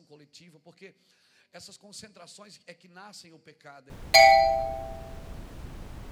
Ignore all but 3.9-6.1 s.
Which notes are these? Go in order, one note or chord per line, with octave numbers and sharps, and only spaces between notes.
E5 G5 C#7